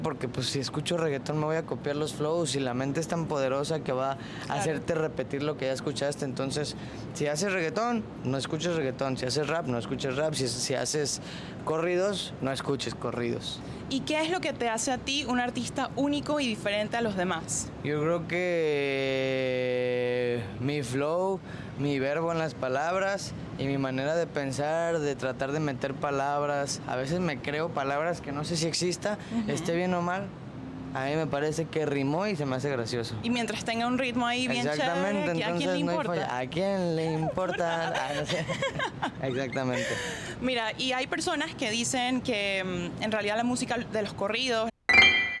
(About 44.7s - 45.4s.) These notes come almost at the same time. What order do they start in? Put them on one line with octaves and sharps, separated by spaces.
B6 D7 C7 G7